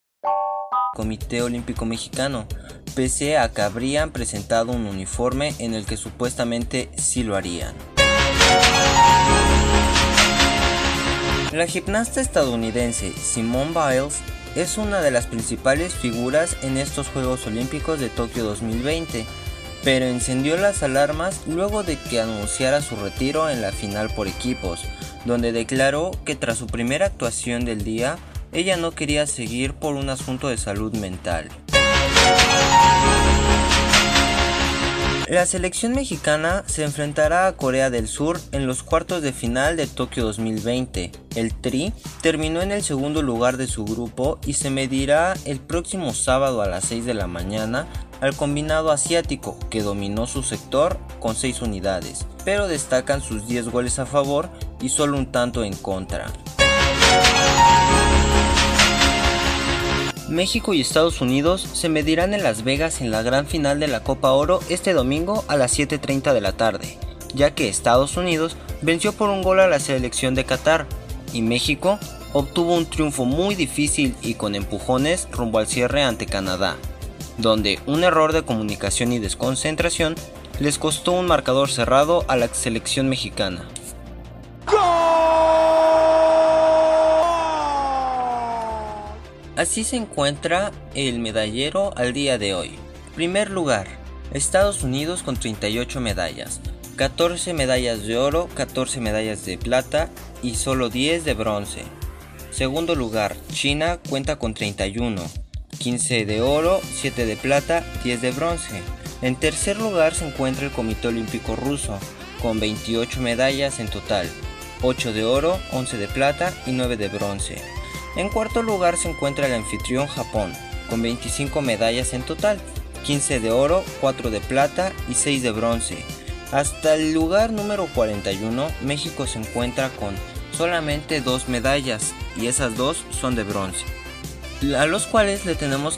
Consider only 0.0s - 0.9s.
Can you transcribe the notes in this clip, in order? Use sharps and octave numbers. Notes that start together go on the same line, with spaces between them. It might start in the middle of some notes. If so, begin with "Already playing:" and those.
D5 G5 A5 C#6
G5 B5 D#6